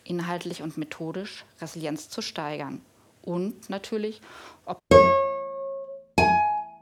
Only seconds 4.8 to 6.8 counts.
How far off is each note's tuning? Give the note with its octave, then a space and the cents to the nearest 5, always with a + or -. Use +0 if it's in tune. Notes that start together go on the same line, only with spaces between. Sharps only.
C#5 -30
G#5 +15